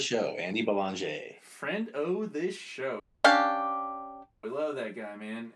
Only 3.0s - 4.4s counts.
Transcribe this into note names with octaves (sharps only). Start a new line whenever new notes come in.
C#4 D4 G4 F5